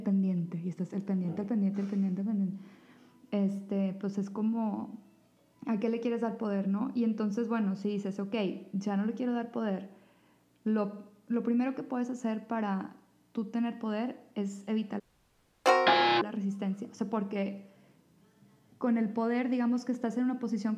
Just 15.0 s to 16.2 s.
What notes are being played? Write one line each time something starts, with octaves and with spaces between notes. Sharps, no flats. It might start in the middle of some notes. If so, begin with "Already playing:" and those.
C4 F#4 A#4
F4 G#5